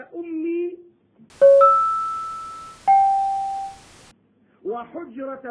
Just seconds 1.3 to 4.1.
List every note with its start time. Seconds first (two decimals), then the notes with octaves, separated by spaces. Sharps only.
1.42 C#5
1.61 E6
2.88 G5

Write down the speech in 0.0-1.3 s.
أمي